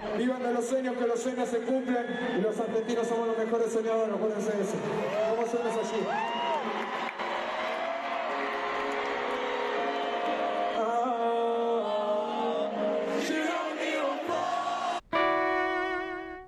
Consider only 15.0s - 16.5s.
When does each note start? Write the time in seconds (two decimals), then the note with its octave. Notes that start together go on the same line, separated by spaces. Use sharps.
15.13 E4 F#4 D5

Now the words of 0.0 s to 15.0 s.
Vivan de los sueños, que los sueños se cumplen y los argentinos somos los mejores soñadores, acuérdense de eso.